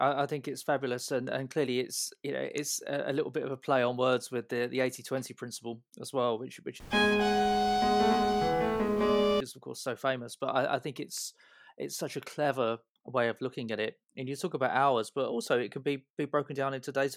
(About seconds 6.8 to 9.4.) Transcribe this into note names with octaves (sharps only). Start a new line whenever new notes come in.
G#3 G#5
F#5
G#3
A3
G#3
E3
A3
G#3
G#3 D5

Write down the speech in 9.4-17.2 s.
is of course so famous. But I, I think it's it's such a clever way of looking at it. And you talk about hours, but also it can be be broken down into days